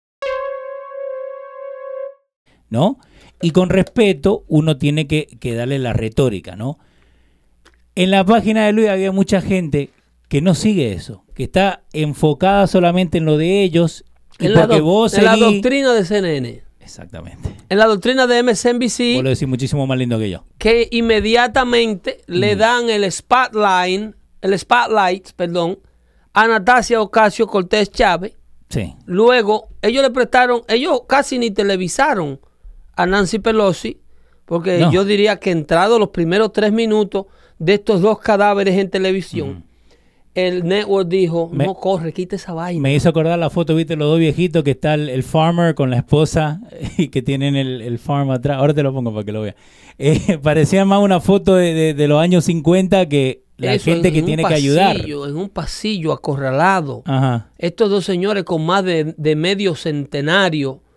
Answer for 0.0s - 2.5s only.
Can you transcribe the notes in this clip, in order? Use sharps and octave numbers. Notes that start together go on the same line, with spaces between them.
C5 C#5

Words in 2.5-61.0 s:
¿no? Y con respeto uno tiene que, que darle la retórica, ¿no? En la página de Luis había mucha gente que no sigue eso, que está enfocada solamente en lo de ellos, y En, la, doc- vos en la doctrina de CNN, Exactamente. en la doctrina de MSNBC, Vos lo decís muchísimo más lindo que yo. que inmediatamente le dan el spotlight, el spotlight, perdón, a Natasia Ocasio Cortés Chávez. Sí. Luego, ellos le prestaron, ellos casi ni televisaron a Nancy Pelosi, porque No. yo diría que entrado los primeros tres minutos de estos dos cadáveres en televisión, el network dijo, Me- no corre, quita esa vaina. Me hizo acordar la foto, viste, los dos viejitos que está el, el farmer con la esposa y que tienen el, el farm atrás. Ahora te lo pongo para que lo veas. Eh, parecía más una foto de, de- de los años 50 que la Eso, gente en- que en tiene que ayudar. En un pasillo acorralado. Ajá, Estos dos señores con más de, de medio centenario